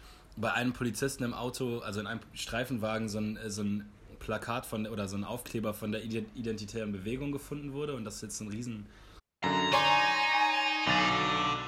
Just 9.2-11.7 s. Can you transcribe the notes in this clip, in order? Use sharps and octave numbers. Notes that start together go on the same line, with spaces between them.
F#2 D3 A#5
D#4 C#5 D5 G#5 C6
B1 D3 A6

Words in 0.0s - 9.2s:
bei einem Polizisten im Auto, also in einem Streifenwagen so ein, äh, so ein Plakat von oder so ein Aufkleber von der Ide- identitären Bewegung gefunden wurde und das ist jetzt ein riesen